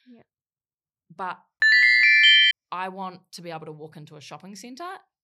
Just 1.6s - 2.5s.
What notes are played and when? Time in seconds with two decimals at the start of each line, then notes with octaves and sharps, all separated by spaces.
1.62 A6
1.72 B6
1.83 C7
2.03 D7
2.23 G7